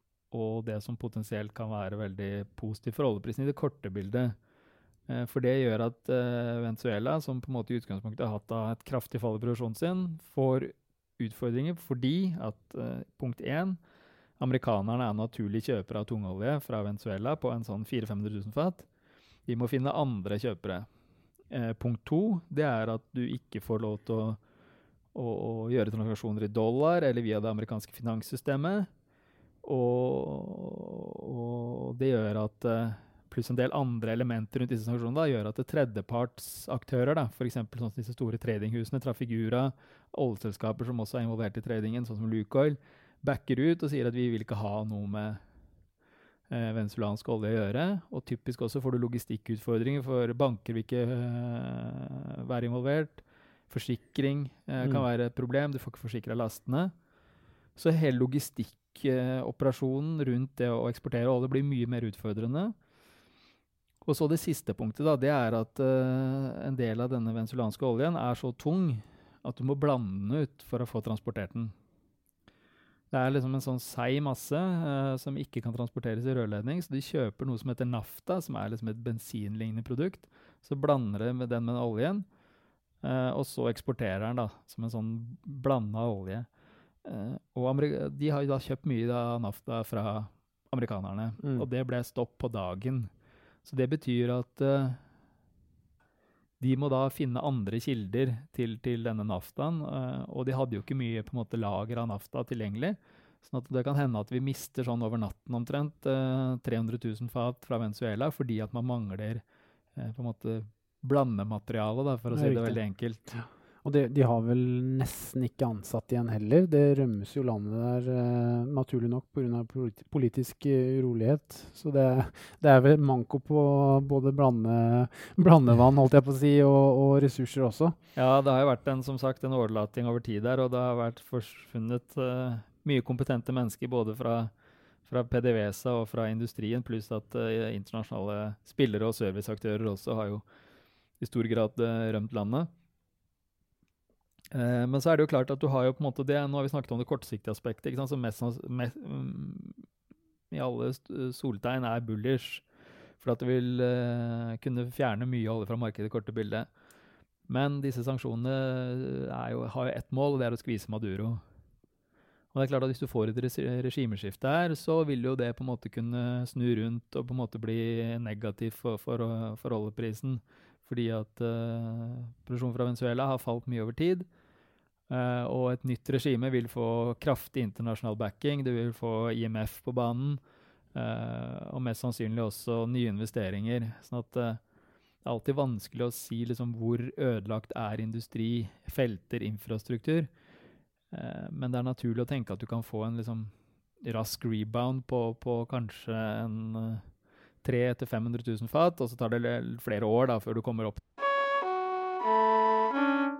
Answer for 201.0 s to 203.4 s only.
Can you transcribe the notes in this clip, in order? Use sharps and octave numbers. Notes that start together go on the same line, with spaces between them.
C#5
F#4
A3 B5
C#4 D4